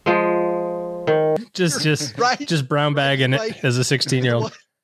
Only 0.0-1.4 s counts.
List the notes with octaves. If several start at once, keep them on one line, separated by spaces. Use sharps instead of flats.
F3 G#3
D#3